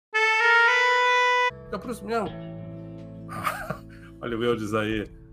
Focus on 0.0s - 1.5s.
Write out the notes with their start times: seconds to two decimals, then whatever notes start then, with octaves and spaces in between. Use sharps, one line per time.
0.15 A4
0.41 A#4
0.68 B4